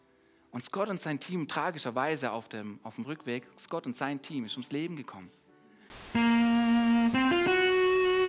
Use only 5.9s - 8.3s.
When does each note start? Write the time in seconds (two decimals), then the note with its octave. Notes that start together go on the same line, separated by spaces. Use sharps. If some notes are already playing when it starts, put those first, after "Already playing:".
6.15 A#3
7.14 C4
7.31 F4
7.47 F#4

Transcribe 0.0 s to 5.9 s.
Und Scott und sein Team, tragischerweise auf dem, auf dem Rückweg, Scott und sein Team ist ums Leben gekommen.